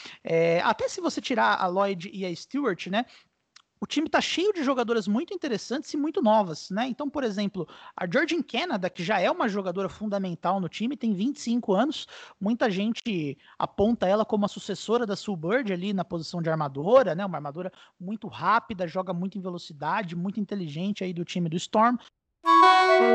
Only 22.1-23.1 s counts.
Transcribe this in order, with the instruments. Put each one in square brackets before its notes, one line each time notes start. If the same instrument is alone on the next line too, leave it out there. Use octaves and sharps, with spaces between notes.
[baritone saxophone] E4 [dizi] C#6
[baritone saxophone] F#4
[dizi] E5
[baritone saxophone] A#3 [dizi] E5